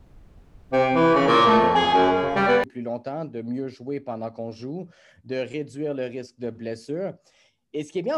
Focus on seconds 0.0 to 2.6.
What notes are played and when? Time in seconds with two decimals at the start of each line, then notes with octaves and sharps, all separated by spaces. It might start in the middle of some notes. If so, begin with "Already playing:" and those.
0.73 C3
0.95 E3
1.15 C#3
1.27 A#2
1.46 A3
1.60 F2
1.75 G#4
1.93 F#2
2.22 C#3
2.36 G3
2.48 B3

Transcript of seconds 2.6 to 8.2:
plus longtemps, de mieux jouer pendant qu'on joue, de réduire le risque de blessure. Et ce qui est bien